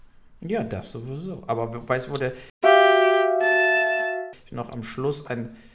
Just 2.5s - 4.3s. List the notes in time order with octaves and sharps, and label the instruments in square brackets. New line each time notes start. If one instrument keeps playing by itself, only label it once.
[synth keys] F#4 E5 F5 [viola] G4
[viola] A5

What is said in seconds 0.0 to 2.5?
Ja, das sowieso. Aber weißt du, wo der